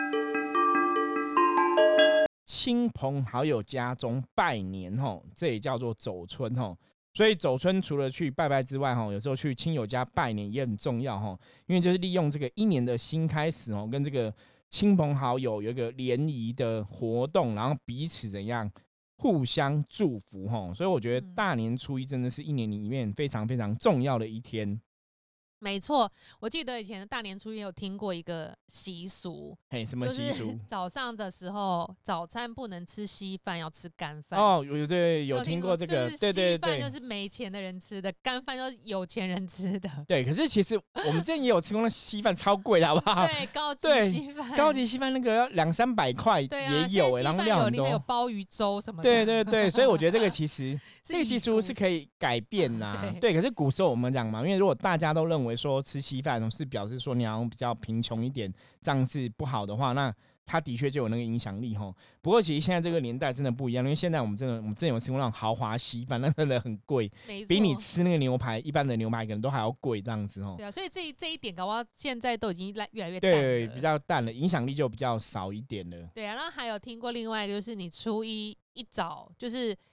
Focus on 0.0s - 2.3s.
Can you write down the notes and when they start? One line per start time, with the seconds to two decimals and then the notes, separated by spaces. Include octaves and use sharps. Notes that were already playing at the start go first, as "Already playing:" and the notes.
Already playing: D4
0.13 A4
0.34 D4
0.55 F4 D6
0.75 D4
0.96 A4
1.16 D4
1.37 F4 C6
1.57 D4 A5
1.77 A4 D#5
1.98 D4 D#5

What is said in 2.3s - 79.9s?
亲朋好友家中拜年吼，这也叫做走春吼。所以走春除了去拜拜之外哈，有时候去亲友家拜年也很重要哈，因为就是利用这个一年的新开始哦，跟这个。亲朋好友有一个联谊的活动，然后彼此怎样互相祝福哈，所以我觉得大年初一真的是一年里面非常非常重要的一天。没错，我记得以前的大年初一有听过一个习俗，嘿，什么习俗？早上的时候，早餐不能吃稀饭，要吃干饭。哦，有对有听过这个，对对对，就是没钱的人吃的，干饭就是有钱人吃的。对，可是其实我们之前也有吃过那稀饭，超贵的，好不好？对，高级稀饭，高级稀饭那个要两三百块，也有哎，然后量很多，有鲍鱼粥什么的。对对对，所以我觉得这个 其实这个习俗是可以改变呐。对，可是古时候我们讲嘛，因为如果大家都认为。说吃稀饭是表示说你好像比较贫穷一点，这样是不好的话，那他的确就有那个影响力哈。不过其实现在这个年代真的不一样，因为现在我们真的我们真有吃过那种豪华稀饭，那真的很贵，比你吃那个牛排一般的牛排可能都还要贵这样子哦。对啊，所以这这一点搞不好现在都已经来越来越对比较淡了，影响力就比较少一点了。对啊，然后还有听过另外一个就是你初一一早就是。